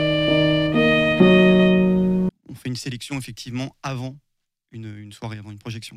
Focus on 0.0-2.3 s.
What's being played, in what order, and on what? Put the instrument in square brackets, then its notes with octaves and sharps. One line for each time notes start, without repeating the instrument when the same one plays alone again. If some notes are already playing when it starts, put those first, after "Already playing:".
Already playing: [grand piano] D#3 [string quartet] D5
[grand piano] D#3
[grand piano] A#3 [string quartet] D#5
[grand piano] F#3 [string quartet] D#5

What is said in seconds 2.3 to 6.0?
on fait une sélection effectivement avant une, une soirée, avant une projection.